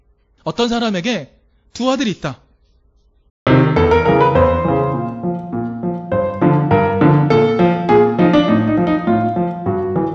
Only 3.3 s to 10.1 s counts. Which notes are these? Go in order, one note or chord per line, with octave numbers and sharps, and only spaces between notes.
C3 D#3
E2 A4
A#4
C#3 E3 A#4
B4
E2 C5
C#3 E3
A#2
F3
A#2
F3
G2 C5
D3 F3
G2 A#4
D3 F3
A#2 A4
F3
A#2 G#4
F3 D#4
D4
A2 D#4
D#4
F3
D#4
A2 F4
F3
G2 F#4
E3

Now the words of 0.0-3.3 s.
어떤 사람에게 두 아들이 있다.